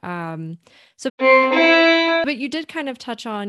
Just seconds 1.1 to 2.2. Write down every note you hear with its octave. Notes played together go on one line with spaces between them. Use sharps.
C4
E4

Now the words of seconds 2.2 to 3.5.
but you did kind of touch on